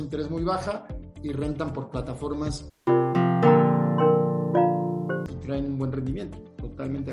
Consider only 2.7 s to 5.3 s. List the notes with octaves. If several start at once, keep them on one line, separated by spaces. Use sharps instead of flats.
C3 F4 A#4 D5
C3 F3
A#2 D3 A#4 G5 A#5
D4 A#4 G5 C6
F4 D5 F5 A#5
G4 C5